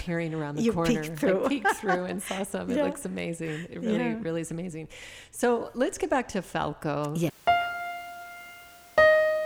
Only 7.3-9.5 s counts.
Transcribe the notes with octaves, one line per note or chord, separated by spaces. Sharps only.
F5
D#5